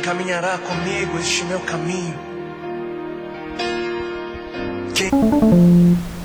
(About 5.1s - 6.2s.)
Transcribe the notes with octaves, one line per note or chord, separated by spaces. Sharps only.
C#4
A3
D4
A3
F3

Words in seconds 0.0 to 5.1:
caminhará comigo este meu caminho? Quem